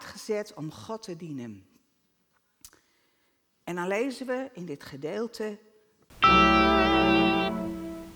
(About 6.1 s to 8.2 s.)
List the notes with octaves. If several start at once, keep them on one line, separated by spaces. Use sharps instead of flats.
C2 F#3 A3 E4 G4 E6